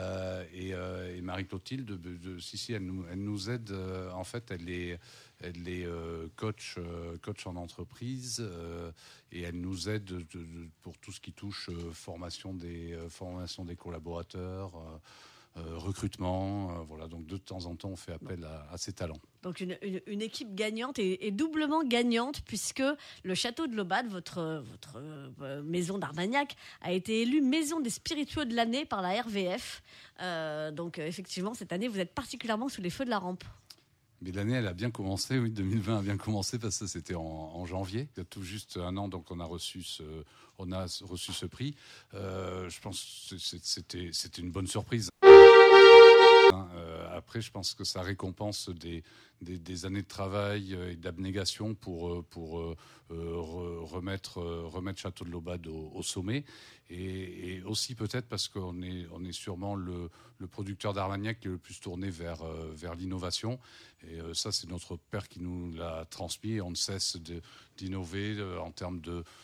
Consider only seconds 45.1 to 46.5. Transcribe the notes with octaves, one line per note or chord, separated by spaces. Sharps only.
G4 A#4
G4 A#4
G4 A#4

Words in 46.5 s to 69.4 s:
Hein. Euh, après, je pense que ça récompense des, années de travail euh, et d'abnégation pour, pour re- remettre, Château de l'Aubade au, sommet. Et, aussi peut-être parce qu'on est, sûrement le, producteur d'Armagnac qui est le plus tourné vers, vers l'innovation. Et ça, c'est notre père qui nous l'a transmis. Et on ne cesse de- d'innover euh, en termes de